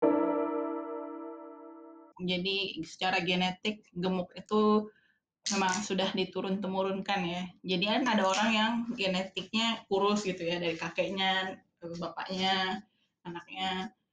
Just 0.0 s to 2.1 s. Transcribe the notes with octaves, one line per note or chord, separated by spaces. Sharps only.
D4 E4 A#4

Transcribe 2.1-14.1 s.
Jadi secara genetik gemuk itu memang sudah diturun temurunkan ya. Jadi kan ada orang yang genetiknya kurus gitu ya dari kakeknya bapaknya anaknya.